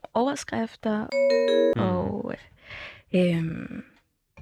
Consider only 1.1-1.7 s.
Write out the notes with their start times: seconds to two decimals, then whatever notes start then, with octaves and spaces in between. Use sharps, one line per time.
1.12 B3 C#5
1.30 B3 A#4
1.48 E4 G#4